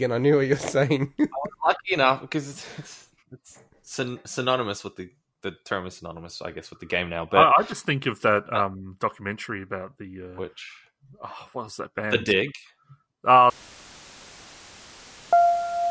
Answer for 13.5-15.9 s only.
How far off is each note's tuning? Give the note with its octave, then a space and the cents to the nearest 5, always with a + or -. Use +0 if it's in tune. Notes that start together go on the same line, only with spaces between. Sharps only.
F5 -15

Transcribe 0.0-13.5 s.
and I knew what you were saying. I was lucky enough because it's, it's, it's syn- synonymous with the the term is synonymous, I guess, with the game now. But I, I just think of that um, documentary about the uh, which oh, what was that band? the Dig. Oh,